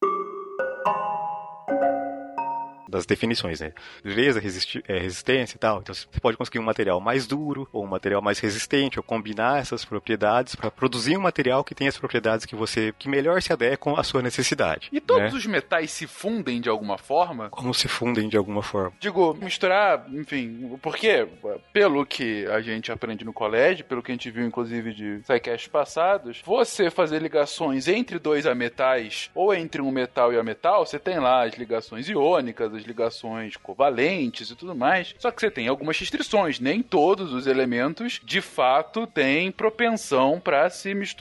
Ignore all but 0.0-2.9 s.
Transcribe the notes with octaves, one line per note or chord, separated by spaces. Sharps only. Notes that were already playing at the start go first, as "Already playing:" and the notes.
F#4 G4 D6
C5
D#5 G#5 B5 C6
C#4 C#5 F#5
C5 F5
A#5